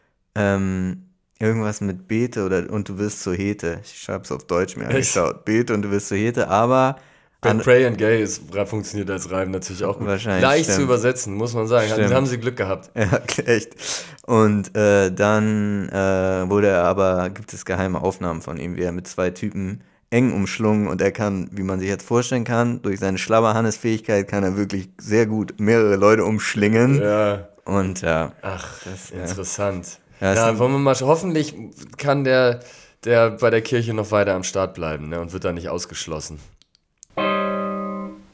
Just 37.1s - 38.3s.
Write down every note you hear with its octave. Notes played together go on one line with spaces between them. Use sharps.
G3 D#4 C5 C#5 D#5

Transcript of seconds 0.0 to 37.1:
ähm, irgendwas mit Bete oder und du wirst zur Hete. Ich schreib's auf Deutsch mir angeschaut. Bete und du wirst zur Hete, aber An, Pray and Gay ist, funktioniert als Reim natürlich auch gut. Wahrscheinlich, Leicht zu stimmt. übersetzen, muss man sagen. Stimmt. Da haben sie Glück gehabt. ja, echt. Und äh, dann äh, wurde er aber, gibt es geheime Aufnahmen von ihm, wie er mit zwei Typen eng umschlungen und er kann, wie man sich jetzt vorstellen kann, durch seine Schlabberhannes-Fähigkeit kann er wirklich sehr gut mehrere Leute umschlingen. Ja. Und ja, Ach, Das, ja. interessant. Ja, Ja, wollen wir mal, hoffentlich kann der, der bei der Kirche noch weiter am Start bleiben ne, und wird da nicht ausgeschlossen.